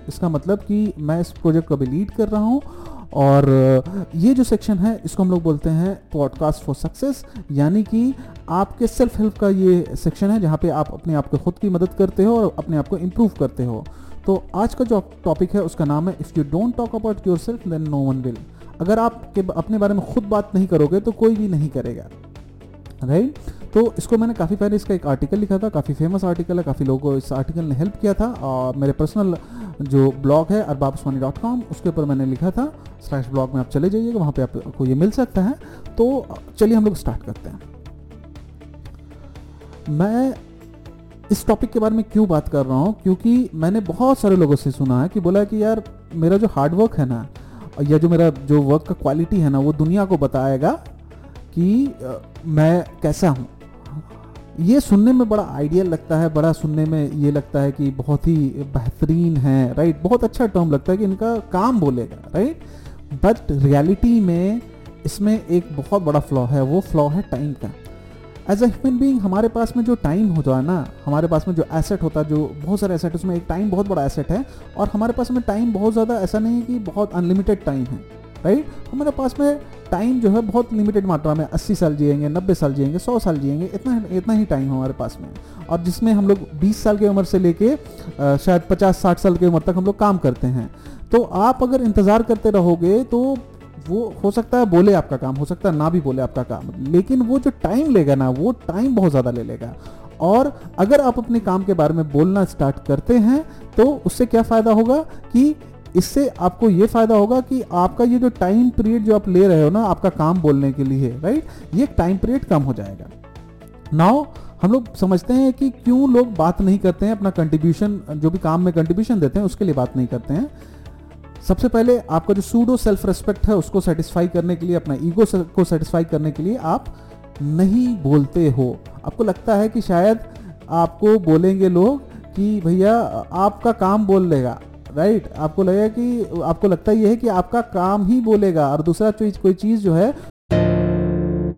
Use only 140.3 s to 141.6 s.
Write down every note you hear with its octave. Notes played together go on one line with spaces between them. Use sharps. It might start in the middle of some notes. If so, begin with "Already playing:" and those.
D2 A2 F3 A#3 D4 D#5